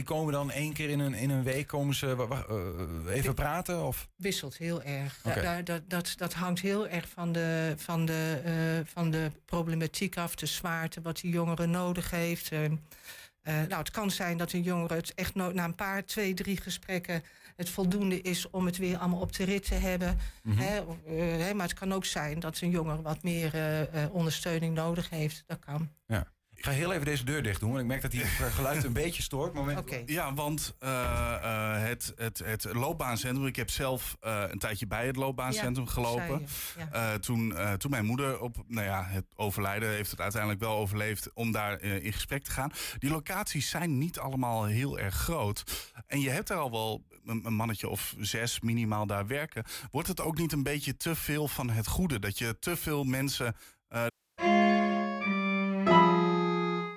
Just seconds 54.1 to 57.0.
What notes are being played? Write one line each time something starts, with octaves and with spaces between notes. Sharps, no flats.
G#3 F4 C#5
G3 D6
F3 G#4 E5 B5